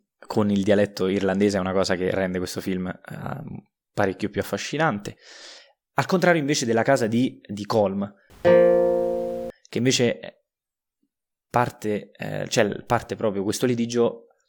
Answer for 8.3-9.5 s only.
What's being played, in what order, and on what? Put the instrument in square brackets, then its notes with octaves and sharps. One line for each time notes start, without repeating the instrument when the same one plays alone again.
[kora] F3 A#3